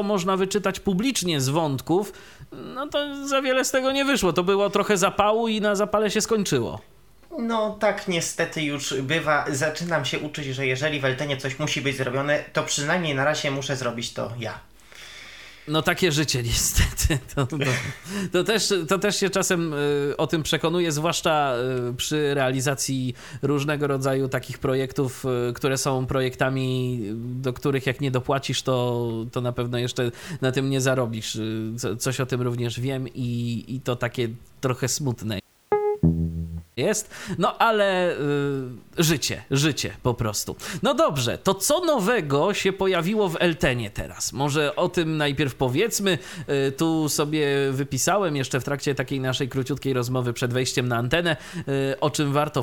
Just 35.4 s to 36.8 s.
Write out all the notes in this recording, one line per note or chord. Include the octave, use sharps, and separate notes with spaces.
G#4
E2